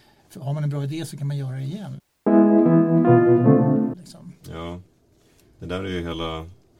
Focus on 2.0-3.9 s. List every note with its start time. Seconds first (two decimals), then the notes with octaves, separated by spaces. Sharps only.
2.26 G#3 B3 E4
2.65 E3 B3 E4
3.05 B2 B3 F4
3.44 D3 A3 C4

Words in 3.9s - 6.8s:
Liksom. Ja, det där är ju hela